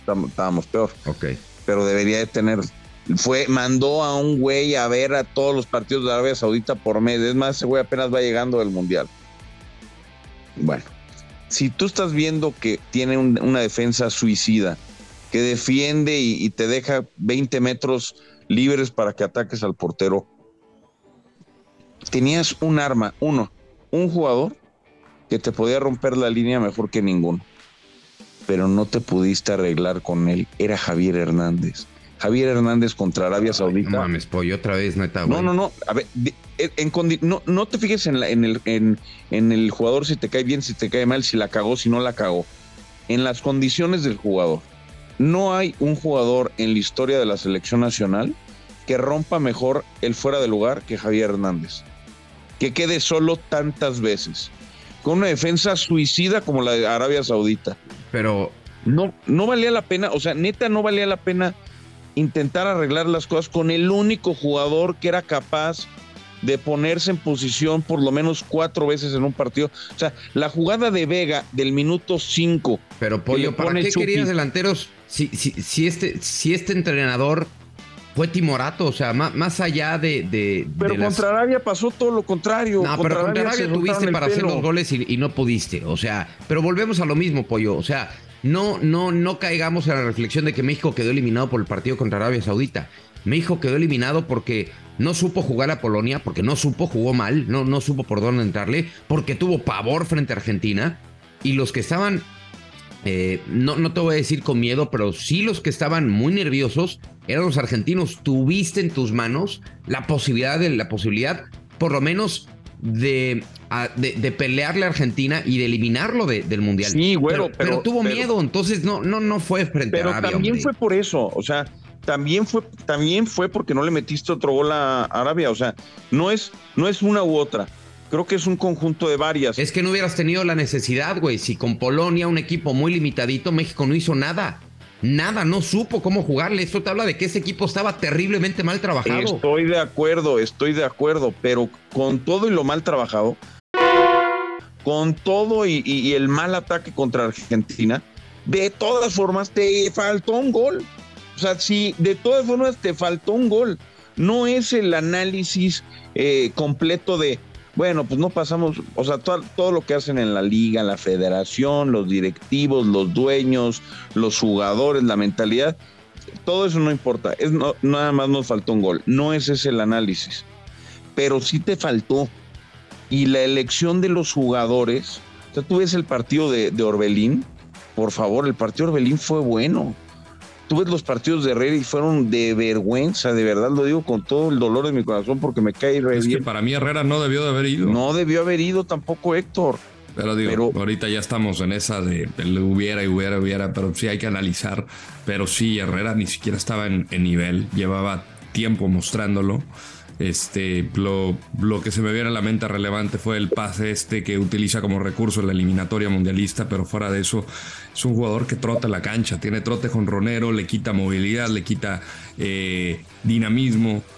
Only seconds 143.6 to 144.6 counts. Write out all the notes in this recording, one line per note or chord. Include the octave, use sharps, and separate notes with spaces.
F4 F#4 B4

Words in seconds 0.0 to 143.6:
estábamos peor. Ok. Pero debería de tener. Fue, mandó a un güey a ver a todos los partidos de Arabia Saudita por mes. Es más, ese güey apenas va llegando del Mundial. Bueno, si tú estás viendo que tiene un- una defensa suicida, que defiende y, y te deja 20 metros libres para que ataques al portero, tenías un arma, uno, un jugador que te podía romper la línea mejor que ninguno, pero no te pudiste arreglar con él. Era Javier Hernández. Javier Hernández contra Arabia Saudita. No mames, pollo, otra vez, neta. No, güey. no, no. A ver, en- no, no te fijes en, la- en el, en, en el jugador si te cae bien, si te cae mal, si la cagó, si no la cagó. En las condiciones del jugador. No hay un jugador en la historia de la selección nacional que rompa mejor el fuera de lugar que Javier Hernández. Que quede solo tantas veces. Con una defensa suicida como la de Arabia Saudita. Pero No, no valía la pena, o sea, neta no valía la pena intentar arreglar las cosas con el único jugador que era capaz de ponerse en posición por lo menos cuatro veces en un partido. O sea, la jugada de Vega del minuto 5. Pero Pollo, ¿para qué Chucky. querías delanteros si, si, si este, si este entrenador fue timorato? O sea, más, más allá de. de- Pero de las- contra Arabia pasó todo lo contrario. No, pero contra Arabia tuviste para hacer los goles y, y no pudiste. O sea, pero volvemos a lo mismo, Pollo. O sea, no, no, no caigamos en la reflexión de que México quedó eliminado por el partido contra Arabia Saudita. México quedó eliminado porque no supo jugar a Polonia, porque no supo, jugó mal, no, no supo por dónde entrarle, porque tuvo pavor frente a Argentina. Y los que estaban eh, no, no te voy a decir con miedo, pero sí los que estaban muy nerviosos eran los argentinos. Tuviste en tus manos la posibilidad de la posibilidad, por lo menos, de, a- de, de pelearle a Argentina y de eliminarlo de- del mundial. Sí, güero, pero, pero pero- tuvo pero- miedo, entonces no, no, no fue frente Pero a Arabia. también hombre. fue por eso, o sea, también fue, también fue porque no le metiste otro gol a Arabia, o sea, no es, no es una u otra. Creo que es un conjunto de varias. Es que no hubieras tenido la necesidad, güey. Si con Polonia, un equipo muy limitadito, México no hizo nada. Nada, no supo cómo jugarle. Esto te habla de que ese equipo estaba terriblemente mal trabajado. Estoy de acuerdo, estoy de acuerdo, pero con todo y lo mal trabajado,